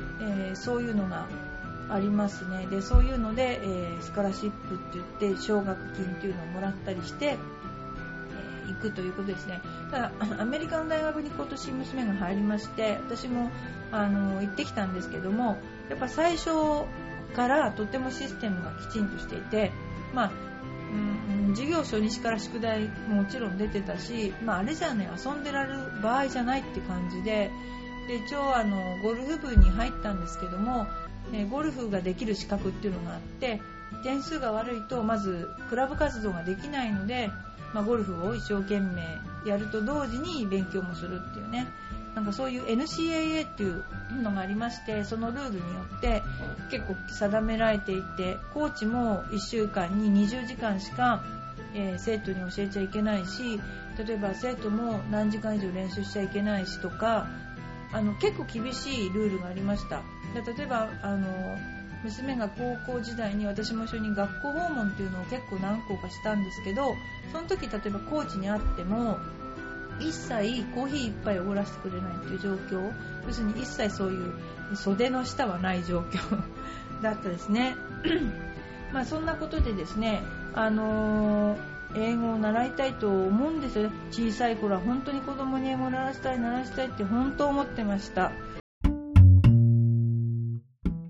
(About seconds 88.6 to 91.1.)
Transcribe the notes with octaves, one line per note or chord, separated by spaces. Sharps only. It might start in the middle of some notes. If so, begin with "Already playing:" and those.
D4
F#2
A#2
E3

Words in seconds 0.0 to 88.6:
えー、そういうのがありますね。でそういうので、えー、スカラシップって言って奨学金っていうのをもらったりして、えー、行くということですね。ただ アメリカの大学に今年娘が入りまして私もあの行ってきたんですけどもやっぱ最初からとてもシステムがきちんとしていてまあうん、授業初日から宿題ももちろん出てたし、まあ、あれじゃね遊んでられる場合じゃないって感じでで一応あのゴルフ部に入ったんですけども、えゴルフができる資格っていうのがあって点数が悪いとまずクラブ活動ができないので、まあ、ゴルフを一生懸命やると同時に勉強もするっていうね。なんかそういう NCAA っていう のがありましてそのルールによって 結構定められていてコーチも1週間に20時間しか、え、生徒に教えちゃいけないし例えば生徒も何時間以上練習しちゃいけないしとかあの結構厳しいルールがありました。例えばあの娘が高校時代に私も一緒に学校訪問っていうのを結構何校かしたんですけどその時例えばコーチに会っても一切コーヒー一杯おごらせてくれないっていう状況。要するに一切そういう袖の下はない状況。だったですね。まあそんなことでですねあのー、英語を習いたいと思うんですよ小さい頃は本当に子供に英語を習わせたい習わせたいって本当思ってました。